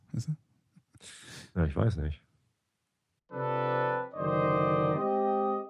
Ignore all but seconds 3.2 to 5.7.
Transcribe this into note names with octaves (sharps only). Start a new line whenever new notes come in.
C3 F3 C4 D4 A4 B4
F#1 D3 D#3 C5 D5 D#5
G#3 C4 G4 D#5